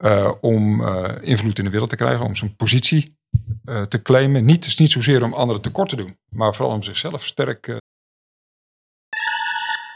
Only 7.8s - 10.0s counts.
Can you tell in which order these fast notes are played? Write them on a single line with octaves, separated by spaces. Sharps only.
A5 A#5 G#6 A6 F#6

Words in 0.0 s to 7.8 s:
Om invloed in de wereld te krijgen, om zijn positie eh, te claimen. Niet, is niet zozeer om anderen tekort te doen, maar vooral om zichzelf sterk eh,